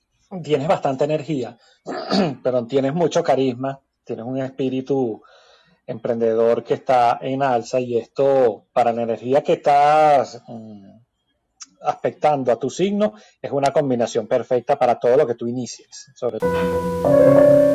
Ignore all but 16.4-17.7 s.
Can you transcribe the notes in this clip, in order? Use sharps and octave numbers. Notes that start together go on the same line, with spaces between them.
F2 B4
F2
B4
F2
C#3 D5
C#5
C5
C#3 C#5
D5
C#3